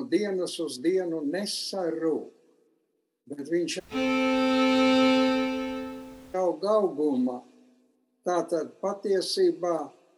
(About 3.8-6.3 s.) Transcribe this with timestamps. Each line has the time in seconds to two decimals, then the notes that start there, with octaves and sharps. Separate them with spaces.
3.93 C4 A4